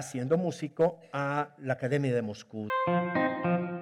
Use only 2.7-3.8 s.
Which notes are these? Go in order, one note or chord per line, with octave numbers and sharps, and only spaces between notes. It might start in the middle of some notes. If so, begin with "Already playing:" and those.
Already playing: C5
F3
C4 D#4
F3